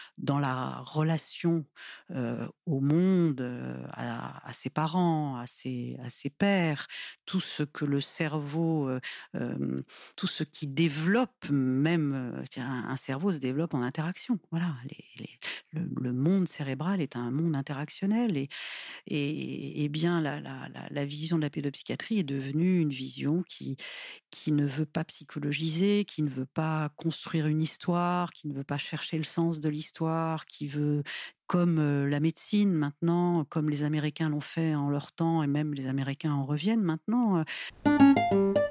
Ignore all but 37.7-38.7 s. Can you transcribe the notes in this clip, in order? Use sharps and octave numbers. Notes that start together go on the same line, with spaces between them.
D4
C#4
F5
G3
D5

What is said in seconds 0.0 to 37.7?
dans la relation euh, au monde, euh, à, ses parents, à ses à ses pères, tout ce que le cerveau, euh, tout ce qui développe même un, cerveau se développe en interaction. Voilà, le, monde cérébral est un monde interactionnel et et, et bien la, la la, vision de la pédopsychiatrie est devenue une vision qui, qui ne veut pas psychologiser, qui ne veut pas construire une histoire, qui ne veut pas chercher le sens de l'histoire, qui veut comme euh, la médecine maintenant, comme les Américains l'ont fait en leur temps, et même les Américains en reviennent maintenant, euh,